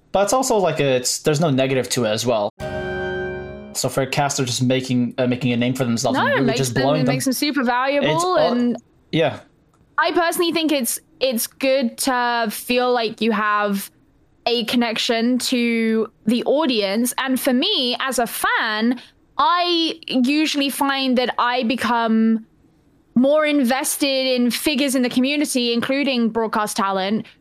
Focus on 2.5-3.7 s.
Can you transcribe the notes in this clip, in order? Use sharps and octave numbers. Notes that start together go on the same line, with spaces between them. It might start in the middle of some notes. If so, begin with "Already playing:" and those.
C#2 F#2 B2 F#3 G#3 F4 G5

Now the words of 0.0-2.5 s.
but it's also like a, it's there's no negative to it as well.